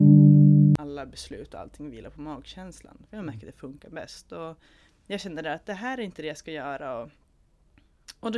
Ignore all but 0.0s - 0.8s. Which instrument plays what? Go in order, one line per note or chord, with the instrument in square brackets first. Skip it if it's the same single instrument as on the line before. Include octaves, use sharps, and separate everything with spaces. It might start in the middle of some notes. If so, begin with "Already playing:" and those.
Already playing: [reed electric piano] D3 G3 D4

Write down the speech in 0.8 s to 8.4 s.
alla beslut och allting vila på magkänslan. För jag märker att det funkar bäst. Och jag kände att det här är inte det jag ska göra. Och, och då